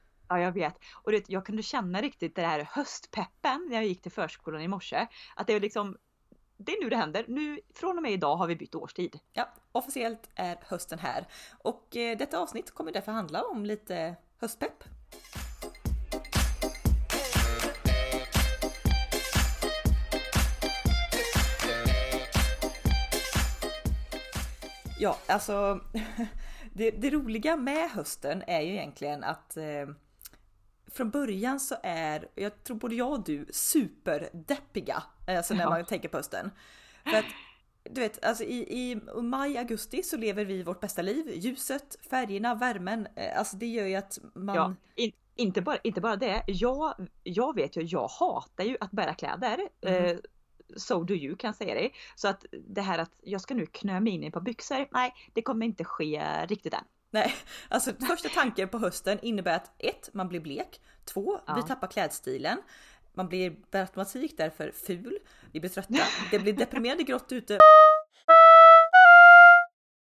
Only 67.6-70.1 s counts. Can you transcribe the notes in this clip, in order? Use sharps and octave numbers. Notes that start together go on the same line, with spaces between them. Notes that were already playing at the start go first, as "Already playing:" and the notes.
Already playing: D#5
E5
F#5
F5